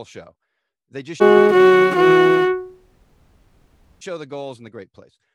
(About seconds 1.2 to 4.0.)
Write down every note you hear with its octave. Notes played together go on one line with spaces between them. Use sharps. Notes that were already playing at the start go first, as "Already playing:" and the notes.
Already playing: G#3 F#4
F#3 F#4
E3 F#4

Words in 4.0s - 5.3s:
show the goals in the great place.